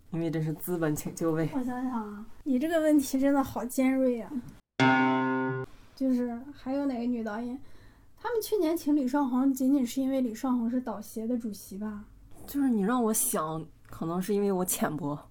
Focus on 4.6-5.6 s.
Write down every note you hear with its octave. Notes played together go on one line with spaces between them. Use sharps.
C3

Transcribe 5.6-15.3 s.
就是还有哪个女导演？他们去年请李双红，仅仅是因为李双红是导协的主席吧？就是你让我想，可能是因为我浅薄。